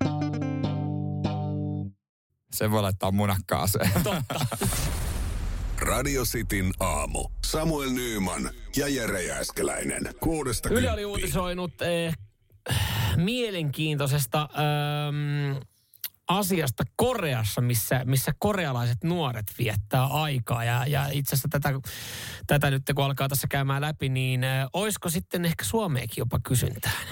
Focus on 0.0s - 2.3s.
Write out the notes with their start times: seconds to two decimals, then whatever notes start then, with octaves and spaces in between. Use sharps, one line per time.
0.01 G2 C4
0.05 D3
0.21 D4
0.33 A#3
0.42 C4
0.63 G2 D3
1.24 G2 D3